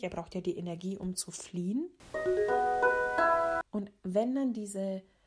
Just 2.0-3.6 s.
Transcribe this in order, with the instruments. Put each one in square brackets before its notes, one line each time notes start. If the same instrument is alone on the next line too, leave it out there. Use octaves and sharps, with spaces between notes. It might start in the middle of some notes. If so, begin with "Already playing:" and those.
[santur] D#5
[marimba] F#4
G#4
[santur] B3
B4
E4